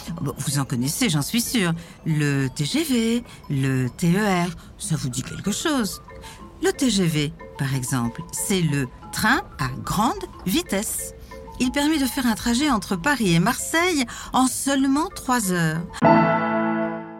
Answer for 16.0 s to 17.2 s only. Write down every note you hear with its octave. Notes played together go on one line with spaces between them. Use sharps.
A2 E3 E5 A5